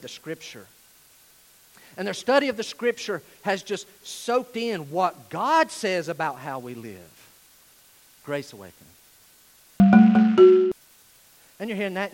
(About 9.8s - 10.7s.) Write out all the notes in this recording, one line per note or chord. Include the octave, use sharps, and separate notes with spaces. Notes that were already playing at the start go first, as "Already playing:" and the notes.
Already playing: G3
A3
A3
F#4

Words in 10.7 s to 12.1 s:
And you're hearing that and